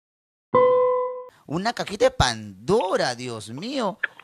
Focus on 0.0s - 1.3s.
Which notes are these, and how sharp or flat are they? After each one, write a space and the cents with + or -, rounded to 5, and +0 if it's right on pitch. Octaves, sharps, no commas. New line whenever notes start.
B4 +25 C6 +0